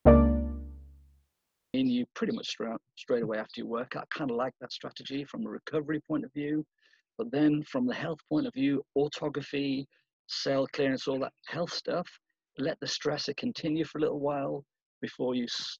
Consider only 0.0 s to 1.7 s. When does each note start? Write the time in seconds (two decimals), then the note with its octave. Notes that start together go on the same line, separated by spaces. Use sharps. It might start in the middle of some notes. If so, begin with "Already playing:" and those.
0.05 C#2 G#3 A#3 D4 D5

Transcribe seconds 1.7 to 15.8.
in you pretty much straight, straight away after your workout. I kind of like that strategy from a recovery point of view. But then from the health point of view, autophagy, cell clearance, all that health stuff, let the stressor continue for a little while before you